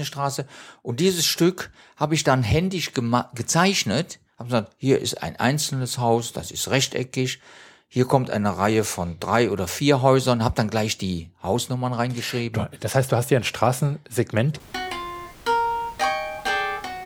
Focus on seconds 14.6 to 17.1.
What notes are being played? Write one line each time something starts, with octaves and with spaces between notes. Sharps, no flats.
F#4
F4
A#4
D#5 G5 G#5 C#6
G#4 A4 D5 G5
F#4